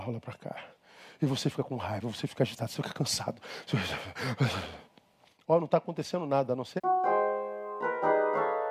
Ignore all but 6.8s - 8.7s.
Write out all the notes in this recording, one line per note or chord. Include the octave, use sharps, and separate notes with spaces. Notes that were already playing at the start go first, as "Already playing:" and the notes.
F#4
G#3 C5 G5
A#4 B4 A#5
G3 D#4 G#4 B4
A4 C#5 F5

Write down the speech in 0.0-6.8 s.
lá, rola para cá. E você fica com raiva, você fica agitado, você fica cansado. Ó, não está acontecendo nada, a não ser